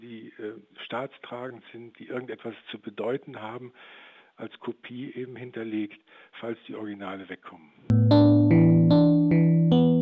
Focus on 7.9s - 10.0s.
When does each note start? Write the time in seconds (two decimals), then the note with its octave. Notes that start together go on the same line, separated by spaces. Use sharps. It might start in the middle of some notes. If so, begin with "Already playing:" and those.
Already playing: A2 B3
8.11 D4
8.51 E3
8.91 D4
9.31 E3
9.72 B3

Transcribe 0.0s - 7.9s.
die äh, staatstragend sind, die irgendetwas zu bedeuten haben als Kopie eben hinterlegt, falls die Originale wegkommen.